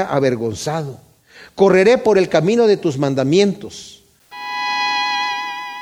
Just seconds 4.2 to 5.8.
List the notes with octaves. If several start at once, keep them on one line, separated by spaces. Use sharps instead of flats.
G#5 B5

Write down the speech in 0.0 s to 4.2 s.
avergonzado. Correré por el camino de tus mandamientos,